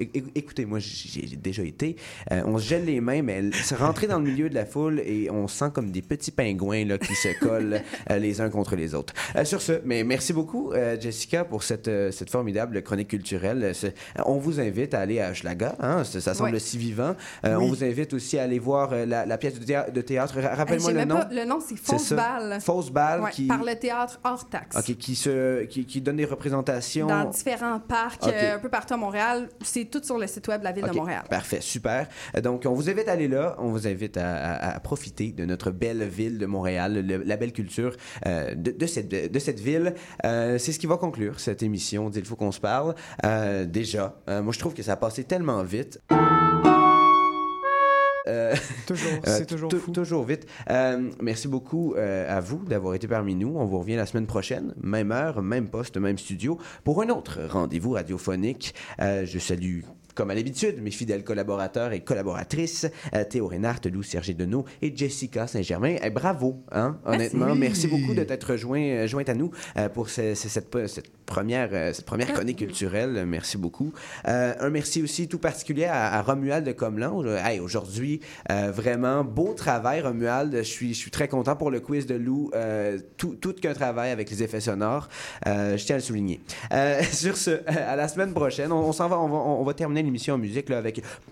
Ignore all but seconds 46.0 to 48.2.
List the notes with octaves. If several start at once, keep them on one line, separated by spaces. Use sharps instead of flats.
E2 D#3 E4 A4
D#4 F#4 F#5 C#6
C#5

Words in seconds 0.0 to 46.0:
écoutez, moi, j'ai déjà été. euh, on se gèle les mains, mais se rentrer dans le milieu de la foule et on sent comme des petits pingouins là, qui se collent euh, les uns contre les autres. Euh, sur ce, mais merci beaucoup, euh, Jessica, pour cette, euh, cette formidable chronique culturelle. Euh, On vous invite à aller à Schlaga, hein, ça, semble Ouais. si vivant. Euh, Oui. On vous invite aussi à aller voir la, la pièce de théâtre. De théâtre. Rappelle-moi le nom. le nom, c'est Fausse. Balle. Fausse Balle Ouais, qui, Par le théâtre hors taxe. ok, qui, se, qui, qui donne des représentations. Dans différents parcs, un peu partout à Montréal. C'est tout sur le site web de la Ville de Montréal. Parfait, super. Donc, on vous invite à aller là. On vous invite à, à- à profiter de notre belle ville de Montréal, le- la belle culture euh, de, de cette, de cette ville. Euh, c'est ce qui va conclure cette émission d'Il faut qu'on se parle. Euh, déjà, euh, moi, je trouve que ça a passé tellement vite.